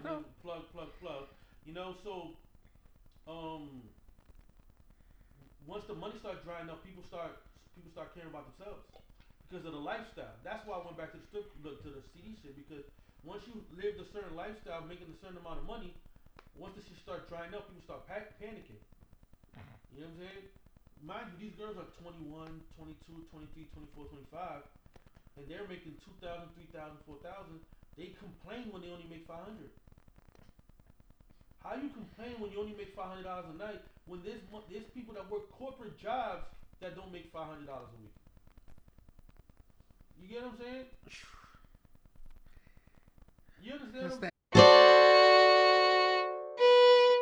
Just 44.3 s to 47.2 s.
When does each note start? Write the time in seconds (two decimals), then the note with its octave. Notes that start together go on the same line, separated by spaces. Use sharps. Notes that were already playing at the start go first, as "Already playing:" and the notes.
44.55 F#4 A4 C5 D5
46.59 B4